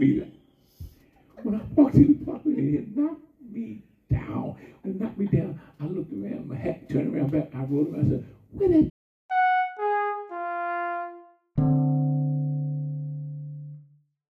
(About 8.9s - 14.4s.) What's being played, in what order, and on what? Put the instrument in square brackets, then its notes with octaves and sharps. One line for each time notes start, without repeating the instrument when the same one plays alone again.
[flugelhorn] F#5
G#4
F4
[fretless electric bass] D3 C4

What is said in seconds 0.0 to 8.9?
meter. When I walked into the parking meter, it knocked me down. When it knocked me down, I looked around, my hat turned around back. I rolled around and said, where that